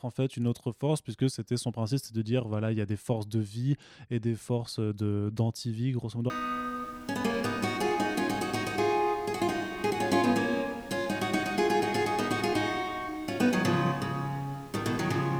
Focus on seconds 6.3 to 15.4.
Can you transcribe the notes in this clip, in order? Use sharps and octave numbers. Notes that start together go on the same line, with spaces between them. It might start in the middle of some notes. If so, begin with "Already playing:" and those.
Already playing: B3 D#4
C#4
B3
A#3 C#4
B3 D#4
D#4 F#4
F4 G#4
D#4 F#4
C#4 F4
D#4 F#4
D#4 F#4
D#4 F#4
D#4 F#4
F4 G#4
G#4
F#4
F4
D#4 F#4
G#4
F#4
C#4 F4
C#4 F4
B3 D#4
A#3 C#4
C#4 F4
D#4 F#4
D#4 F#4
D#4 F#4
D#4 F#4
F4 G#4
F4 G#4
D#4 F#4
F4 G#4
D#4 F#4
B3 D#4
D#4 F#4
F4 G#4
D#4 F#4
C#4 F4
B3 D#4
D#3 F#3
C#3 F3
C#3
B2 D#3
B2 D#3
D#3 F#3
C#3 F3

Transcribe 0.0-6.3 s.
en fait, une autre force, puisque c'était son principe, c'était de dire, voilà, il y a des forces de vie et des forces de, d'anti-vie, grosso modo.